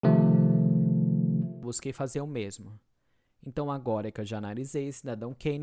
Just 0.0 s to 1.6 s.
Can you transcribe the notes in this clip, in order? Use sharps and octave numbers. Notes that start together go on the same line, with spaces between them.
C3 D#3 F3 A3